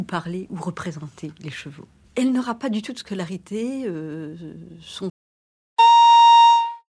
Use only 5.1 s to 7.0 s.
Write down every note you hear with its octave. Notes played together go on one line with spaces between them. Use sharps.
A#5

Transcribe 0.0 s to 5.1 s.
parler ou représenter les chevaux. Elle n'aura pas du tout de scolarité. Euh, son